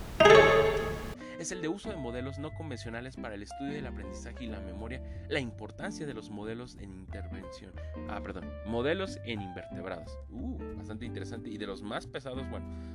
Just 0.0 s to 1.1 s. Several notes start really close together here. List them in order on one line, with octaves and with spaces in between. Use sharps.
D#4 G#4 A4 C#5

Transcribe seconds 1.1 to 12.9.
es el de uso de modelos no convencionales para el estudio del aprendizaje y la memoria, la importancia de los modelos en intervención, ah, perdón, modelos en invertebrados, uh, bastante interesante y de los más pesados, bueno,